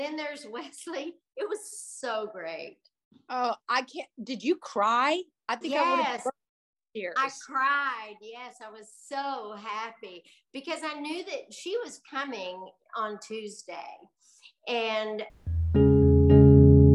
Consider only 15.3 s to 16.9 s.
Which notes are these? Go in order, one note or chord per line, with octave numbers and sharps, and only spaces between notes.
E2
C#3 G#3 C#4 G#4
E2
C#3 G#3 C#4 G#4
E2